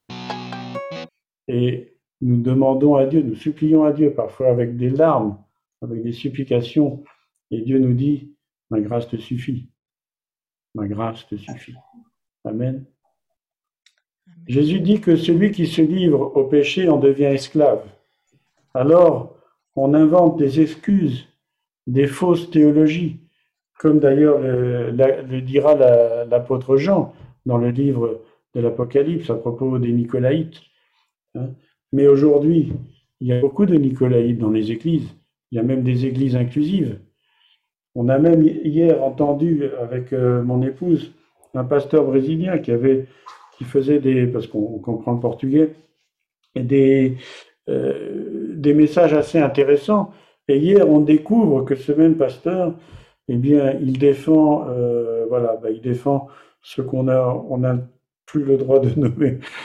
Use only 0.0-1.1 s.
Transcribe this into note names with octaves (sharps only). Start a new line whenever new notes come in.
B2 F#3
F#4 G#4
G4
C#5
E3 B3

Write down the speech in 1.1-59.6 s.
et nous demandons à Dieu, nous supplions à Dieu, parfois avec des larmes, avec des supplications, et Dieu nous dit, ma grâce te suffit ma grâce te suffit. Amen. Jésus dit que celui qui se livre au péché en devient esclave. Alors, on invente des excuses, des fausses théologies, comme d'ailleurs le, dira l'apôtre Jean dans le livre de l'Apocalypse à propos des Nicolaïtes. Hein. Mais aujourd'hui, il y a beaucoup de Nicolaïtes dans les églises. Il y a même des églises inclusives. On a même hier entendu avec euh, mon épouse un pasteur brésilien qui avait, qui faisait des, parce qu'on comprend le portugais, des, euh, des messages assez intéressants. Et hier, on découvre que ce même pasteur, eh bien, il défend, euh, voilà, bah, il défend ce qu'on a, on n'a plus le droit de nommer